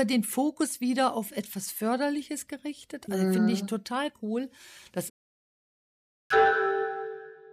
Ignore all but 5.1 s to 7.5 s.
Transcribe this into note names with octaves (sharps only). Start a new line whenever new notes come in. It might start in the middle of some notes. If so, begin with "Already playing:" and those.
G4 A4 G5 E6 F#6 G#6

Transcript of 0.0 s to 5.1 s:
wir den Fokus wieder auf etwas Förderliches gerichtet. Also mhm. finde ich total cool. Das